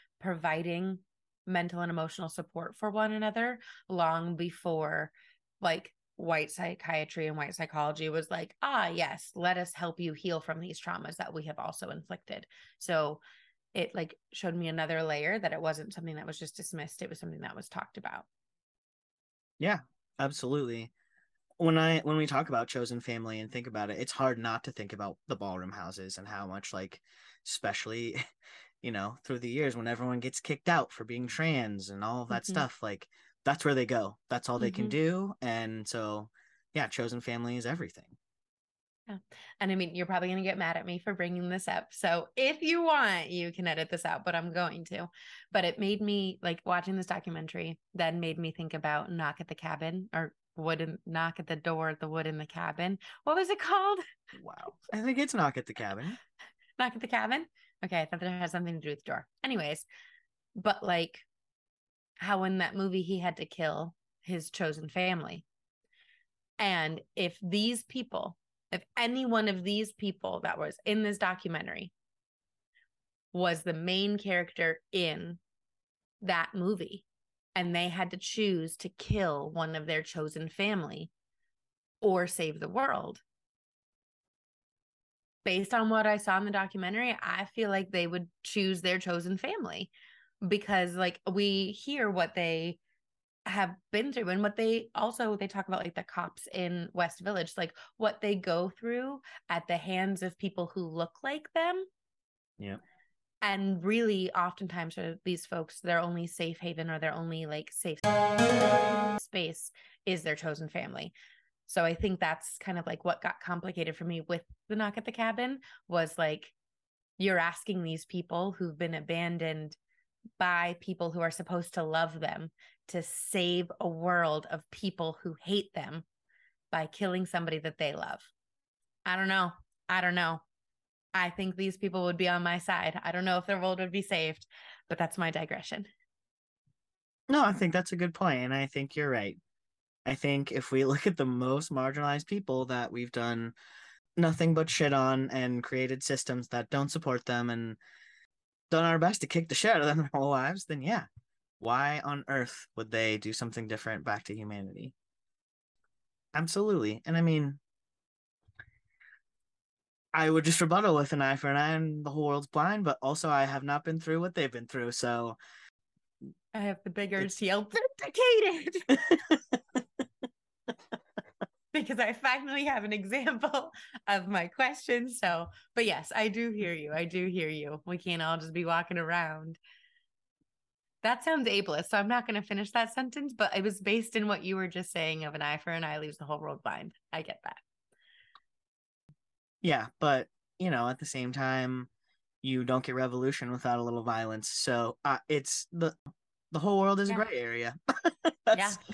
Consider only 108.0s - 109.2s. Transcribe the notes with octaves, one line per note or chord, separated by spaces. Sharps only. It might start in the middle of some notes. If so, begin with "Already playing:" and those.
G#3
A#3
B3
G#3